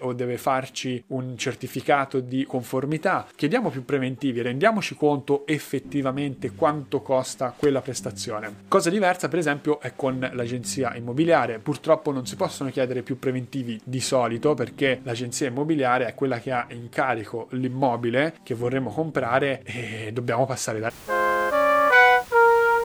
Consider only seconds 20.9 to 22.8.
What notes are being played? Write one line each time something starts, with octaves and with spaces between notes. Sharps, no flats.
G#3 F4 C5
C#4 D5
B4 F#5
A#4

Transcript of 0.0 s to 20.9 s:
o deve farci un certificato di conformità. Chiediamo più preventivi, rendiamoci conto effettivamente quanto costa quella prestazione. Cosa diversa per esempio è con l'agenzia immobiliare. Purtroppo non si possono chiedere più preventivi di solito perché l'agenzia immobiliare è quella che ha in carico l'immobile che vorremmo comprare e dobbiamo passare da